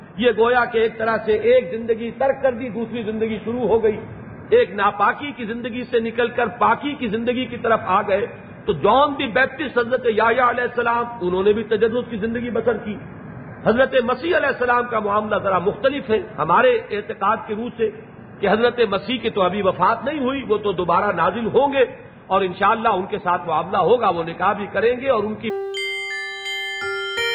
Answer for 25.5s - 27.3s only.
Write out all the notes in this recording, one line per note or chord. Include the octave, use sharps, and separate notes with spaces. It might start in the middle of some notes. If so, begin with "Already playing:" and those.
Already playing: G4
C7 G7
A6
C7 G7
G4 F6
A#4 A#6 D7 G7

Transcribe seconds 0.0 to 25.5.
یہ گویا کہ ایک طرح سے ایک زندگی ترک کر دی، دوسری زندگی شروع ہو گئی۔ ایک ناپاکی کی زندگی سے نکل کر پاکی کی زندگی کی طرف آ گئے۔ تو جان دی بیپٹسٹ حضرت یا علیہ السلام، انہوں نے بھی تجرب کی زندگی بسر کی۔ حضرت مسیح علیہ السلام کا معاملہ ذرا مختلف ہے۔ ہمارے اعتقاد کے روح سے کہ حضرت مسیح کی تو ابھی وفات نہیں ہوئی، وہ تو دوبارہ نازل ہوں گے اور انشاءاللہ ان کے ساتھ معاملہ ہوگا، وہ نکاح بھی کریں گے اور ان کی